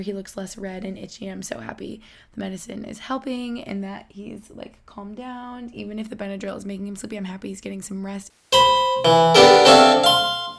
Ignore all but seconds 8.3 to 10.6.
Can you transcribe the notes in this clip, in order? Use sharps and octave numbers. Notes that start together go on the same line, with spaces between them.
C5 B5
E3
B3 D4 G4 A4 A#4
C4 D4 A4 C#5 E5 F5
F5 C6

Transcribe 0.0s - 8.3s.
He looks less red and itchy. I'm so happy the medicine is helping and that he's like calmed down. Even if the Benadryl is making him sleepy, I'm happy he's getting some rest.